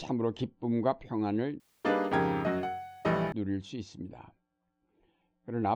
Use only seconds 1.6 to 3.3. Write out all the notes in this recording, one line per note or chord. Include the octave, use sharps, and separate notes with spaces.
G3 A#3 D4 D#4 G#4 B4
F2 G#2 C#3 G4 A#4 G#6
F#2 F#4 D#5
F#5
A#1 E3 G3 A3 D#5